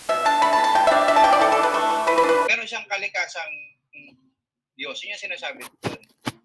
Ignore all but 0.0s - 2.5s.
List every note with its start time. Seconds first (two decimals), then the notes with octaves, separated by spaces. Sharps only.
0.09 B2 E5
0.25 D4 A5
0.42 A3 B5
0.53 A5
0.59 B2
0.64 A5
0.75 B2 G5
0.87 E5
0.91 D4 D5
1.08 A3 E5
1.16 A5
1.24 E3 G5
1.33 D5
1.41 E3 A4
1.52 A4
1.58 D4
1.63 B4
1.74 A3
1.90 E3
2.07 E3 B4
2.18 B4
2.23 D4
2.29 B4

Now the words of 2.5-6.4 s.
Meron siyang kalikasang Diyos. Yun yung sinasabi doon.